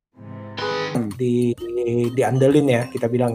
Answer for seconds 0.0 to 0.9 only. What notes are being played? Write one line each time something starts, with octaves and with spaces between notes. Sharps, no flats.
G#2 C3 E3
D#3 G#4 B4 C6